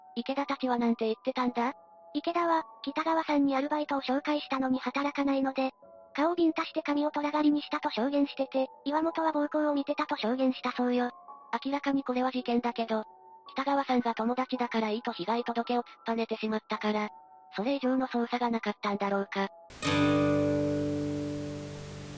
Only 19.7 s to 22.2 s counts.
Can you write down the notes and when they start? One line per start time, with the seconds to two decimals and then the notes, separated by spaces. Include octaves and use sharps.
19.82 G2 D3 D#5